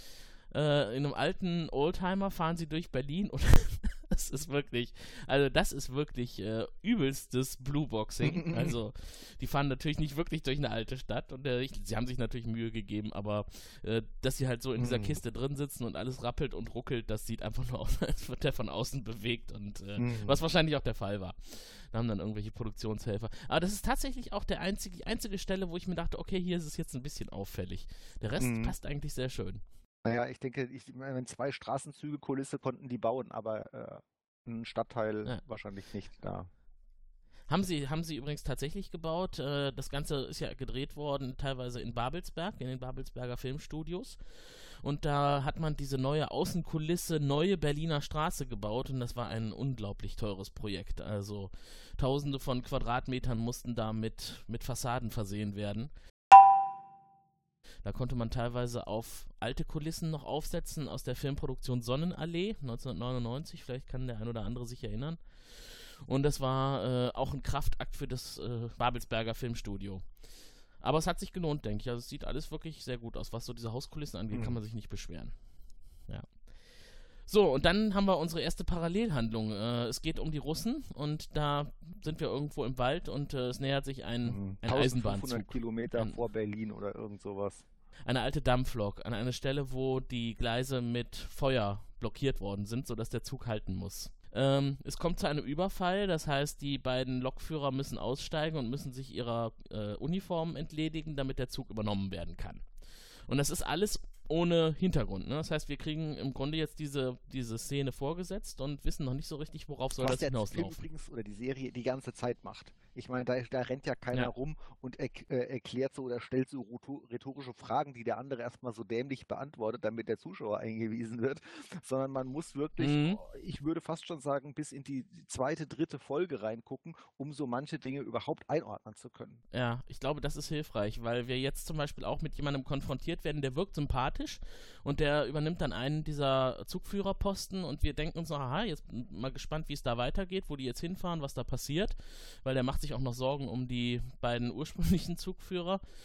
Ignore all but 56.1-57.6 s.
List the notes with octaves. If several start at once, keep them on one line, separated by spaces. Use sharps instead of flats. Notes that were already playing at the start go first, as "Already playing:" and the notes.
G5 B5